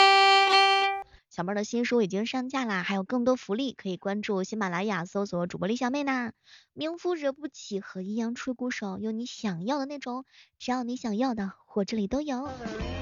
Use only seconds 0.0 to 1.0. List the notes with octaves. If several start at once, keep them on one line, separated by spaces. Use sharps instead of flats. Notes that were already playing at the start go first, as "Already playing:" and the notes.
Already playing: G4
G4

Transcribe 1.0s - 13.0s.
小妹的新书已经上架啦，还有更多福利，可以关注喜马拉雅搜索主播李小妹呢。名夫惹不起和阴阳吹鼓手，有你想要的那种，只要你想要的，我这里都有。